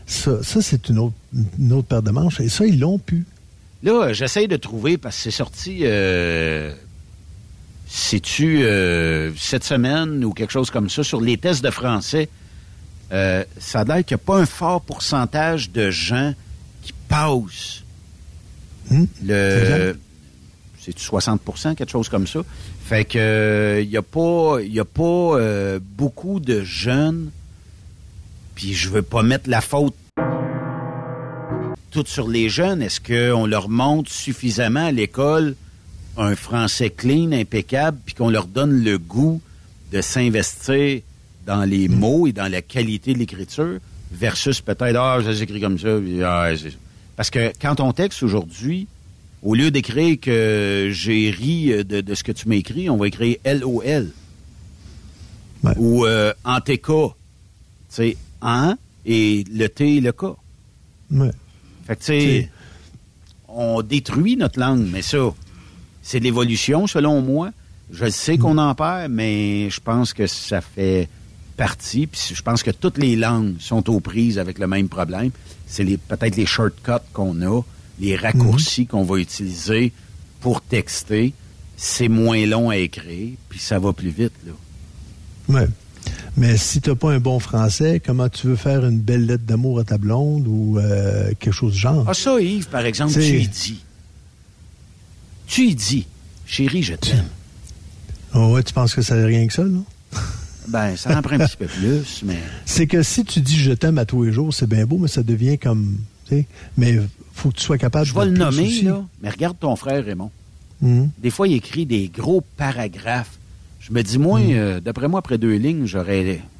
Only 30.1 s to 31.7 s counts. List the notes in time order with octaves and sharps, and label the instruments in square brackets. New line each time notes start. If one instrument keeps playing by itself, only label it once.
[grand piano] E1 E2 C3 D#3
A#1 D#3 F#3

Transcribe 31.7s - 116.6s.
toute sur les jeunes. Est-ce qu'on leur montre suffisamment à l'école un français clean, impeccable, puis qu'on leur donne le goût de s'investir dans les mots et dans la qualité de l'écriture, versus peut-être, ah, je les comme ça. puis, ah, Parce que quand on texte aujourd'hui, au lieu d'écrire que j'ai ri de, de ce que tu m'as écrit, on va écrire LOL. Ouais. Ou euh, en TK. Tu sais, en et le T et le K. Ouais. Fait que, tu sais, on détruit notre langue, mais ça, c'est de l'évolution, selon moi. Je sais qu'on en perd, mais je pense que ça fait partie. Puis je pense que toutes les langues sont aux prises avec le même problème. C'est peut-être les shortcuts qu'on a, les raccourcis qu'on va utiliser pour texter. C'est moins long à écrire, puis ça va plus vite, là. Ouais. Mais si tu n'as pas un bon français, comment tu veux faire une belle lettre d'amour à ta blonde ou euh, quelque chose du genre? Ah, ça, Yves, par exemple, tu y dis. Tu y dis, chérie, je t'aime. Oh, ouais, tu penses que ça n'a rien que ça, non? Ben, ça en prend un petit peu plus, mais. C'est que si tu dis je t'aime à tous les jours, c'est bien beau, mais ça devient comme. Mais faut que tu sois capable Je de vais le nommer, là, mais regarde ton frère Raymond. Mhm. Des fois, il écrit des gros paragraphes. Je me dis, moi, Mm. euh, d'après moi, après deux lignes, j'aurais,